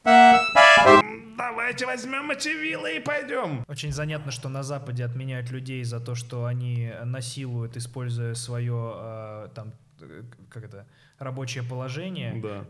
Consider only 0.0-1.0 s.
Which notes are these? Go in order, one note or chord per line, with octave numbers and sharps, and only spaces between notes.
A#3 E5 F#5
E6
D5 E5 F5 G#5 B5
G#2 G4 C5 E5